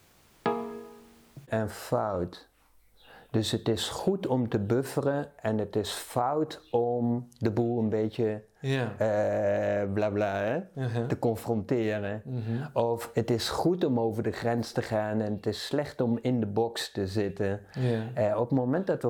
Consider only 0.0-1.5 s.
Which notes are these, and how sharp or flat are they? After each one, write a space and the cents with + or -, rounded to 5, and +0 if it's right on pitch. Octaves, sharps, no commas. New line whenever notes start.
A#3 +0 E4 +0 G#4 +0